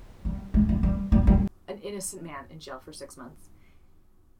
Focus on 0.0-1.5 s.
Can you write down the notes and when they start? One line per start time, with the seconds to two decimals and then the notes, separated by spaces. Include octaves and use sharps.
0.25 G3
0.54 G#3
0.69 G3
0.83 G3
1.12 G3
1.27 G3